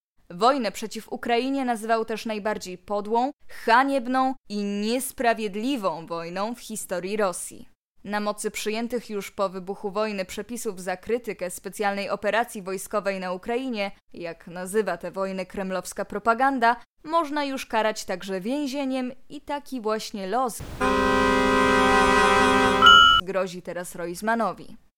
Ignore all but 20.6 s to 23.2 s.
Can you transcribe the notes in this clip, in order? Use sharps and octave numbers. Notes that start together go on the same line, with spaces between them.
G3 G#3 C4
E6 F6 F#7